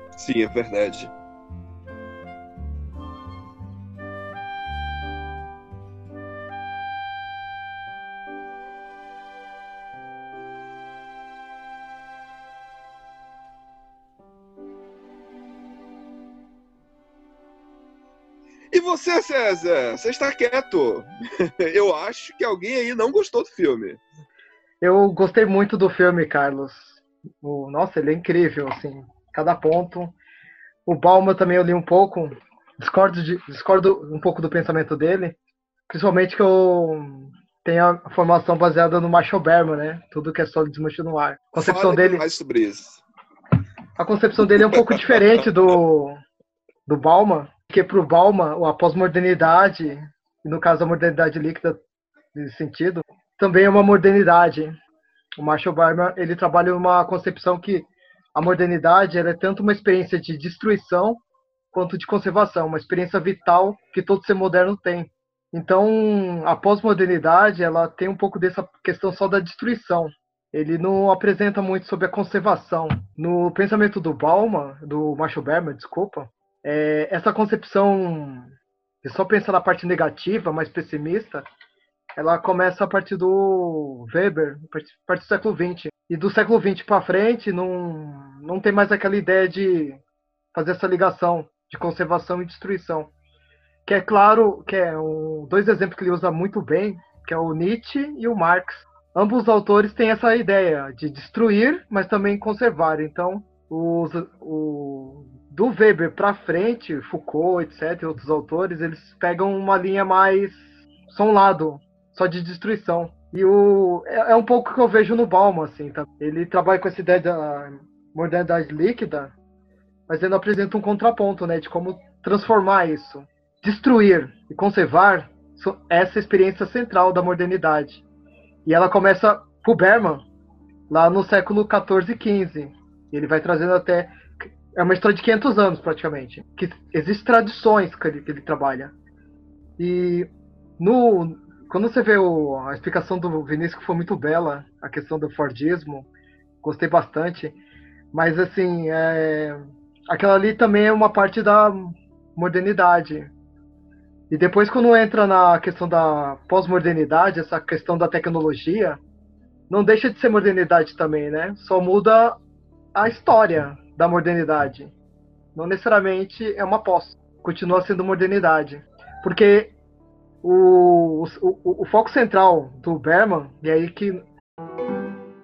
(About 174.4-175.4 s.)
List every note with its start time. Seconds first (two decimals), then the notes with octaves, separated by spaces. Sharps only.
174.58 E3
174.68 F#4
174.78 B3
174.88 G3